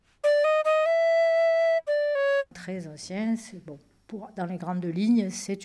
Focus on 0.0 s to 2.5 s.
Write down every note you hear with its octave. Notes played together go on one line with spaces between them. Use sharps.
D5
D#5
D#5
E5
D5
C#5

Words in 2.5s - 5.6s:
très ancien. C'est bon, pour, dans les grandes lignes, c'est